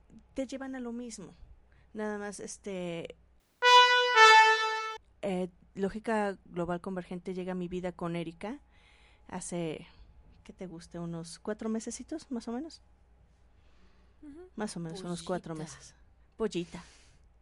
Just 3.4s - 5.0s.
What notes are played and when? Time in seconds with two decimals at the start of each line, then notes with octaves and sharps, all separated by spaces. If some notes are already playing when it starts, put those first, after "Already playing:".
3.63 B4
4.16 A4